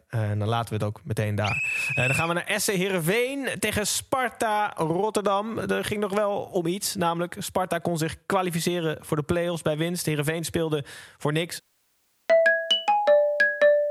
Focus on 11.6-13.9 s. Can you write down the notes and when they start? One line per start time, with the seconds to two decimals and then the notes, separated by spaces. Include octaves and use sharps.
12.30 E5
12.46 G#6
12.71 F#7
12.88 G#5
13.07 D5
13.40 G#6
13.62 D5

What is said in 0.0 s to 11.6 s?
Eh, dan laten we het ook meteen daar. Eh, dan gaan we naar SC Heerenveen tegen Sparta Rotterdam. Er ging nog wel om iets. Namelijk, Sparta kon zich kwalificeren voor de play-offs bij winst. Heerenveen speelde voor niks.